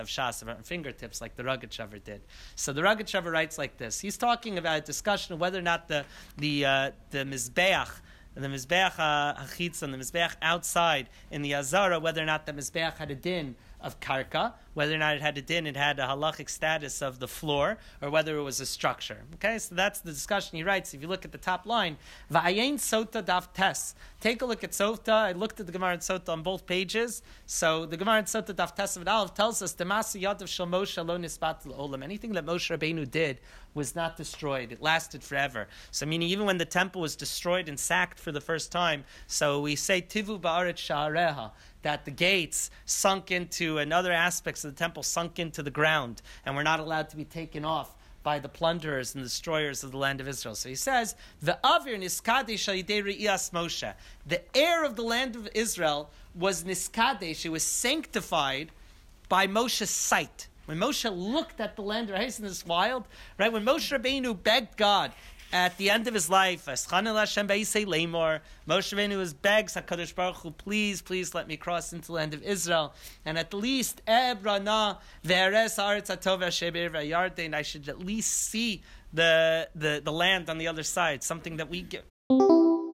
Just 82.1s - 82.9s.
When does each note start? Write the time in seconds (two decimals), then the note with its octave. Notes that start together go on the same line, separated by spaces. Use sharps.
82.30 C4
82.40 G4
82.49 E4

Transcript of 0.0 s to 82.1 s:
have Shas at our fingertips like the Rogatchover did. So the Rogatchover writes like this. He's talking about a discussion of whether or not the, the, uh, the Mizbeach, the Mizbeach HaChitz and the Mizbeach outside in the Azara, whether or not the Mizbeach had a din of karka, whether or not it had a din, it had a halachic status of the floor, or whether it was a structure. Okay, so that's the discussion he writes. If you look at the top line, Va'ayin Sota Daf Tes. Take a look at Sota. I looked at the Gemara in Sota on both pages. So the Gemara in Sota Daf Tes of Aleph tells us, Demasi Yadav Shal Moshe Lo Nisbat Olam. Anything that Moshe Rabbeinu did was not destroyed. It lasted forever. So meaning even when the temple was destroyed and sacked for the first time, so we say Tivu Ba'aret Sha'areha that the gates sunk into and other aspects of the temple sunk into the ground and were not allowed to be taken off by the plunderers and destroyers of the land of Israel. So he says, "The avir niskadesh Moshe." The air of the land of Israel was niskadesh; it was sanctified by Moshe's sight. When Moshe looked at the land, right? Isn't this wild? Right? When Moshe Rabbeinu begged God, at the end of his life, Moshe Rabbeinu was begs Hakadosh Baruch Hu, please, please let me cross into the land of Israel, and at least Ebrana ve'eres aretz atov. I should at least see the, the, the land on the other side. Something that we get